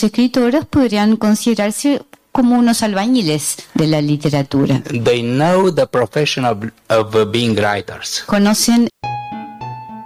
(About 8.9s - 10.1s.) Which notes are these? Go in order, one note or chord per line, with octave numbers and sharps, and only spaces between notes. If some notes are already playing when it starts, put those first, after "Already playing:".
B2 G#5
A3 D4
B2 A5
A3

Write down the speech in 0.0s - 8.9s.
escritores podrían considerarse como unos albañiles de la literatura. They know the profession of, of being writers. Conocen